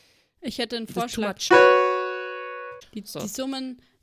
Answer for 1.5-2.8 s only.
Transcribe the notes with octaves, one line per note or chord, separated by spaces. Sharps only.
F#4 B4 C#5